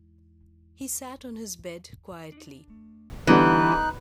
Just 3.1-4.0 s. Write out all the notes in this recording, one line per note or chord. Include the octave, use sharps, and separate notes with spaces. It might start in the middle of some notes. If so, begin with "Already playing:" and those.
D3 E3 G3 B3 D#4 F#6